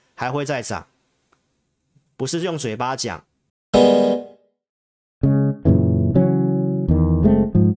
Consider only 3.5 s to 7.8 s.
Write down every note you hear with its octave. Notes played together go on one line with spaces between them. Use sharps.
D#3 G3 G#3 B3
C#3 G#3
F#2 A#2 C#3 E3
C#3 E3 F#3 C#4
E2 D#3
F#1 G#3 A3 C4
G#2 F3